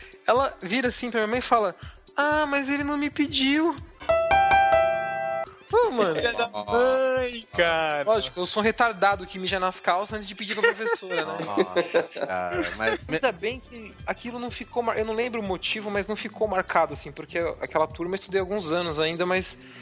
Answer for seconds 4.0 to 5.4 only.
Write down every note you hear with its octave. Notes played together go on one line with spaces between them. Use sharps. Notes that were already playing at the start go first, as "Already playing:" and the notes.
E5
G5
G5
E5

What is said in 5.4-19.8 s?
Pô, mano. Filha da mãe, cara. Lógico, eu sou um retardado que mija nas calças antes de pedir pra professora, né? Nossa, cara, mas Ainda bem que aquilo não ficou. mar- Eu não lembro o motivo, mas não ficou marcado, assim, porque aquela turma eu estudei alguns anos ainda, mas